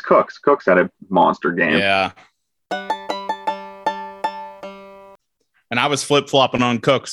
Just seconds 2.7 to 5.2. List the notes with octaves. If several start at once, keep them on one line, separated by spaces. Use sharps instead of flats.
G3 F#5
A5
G3 B5
A5
G3 A5
G3 A5
G3 A5
G3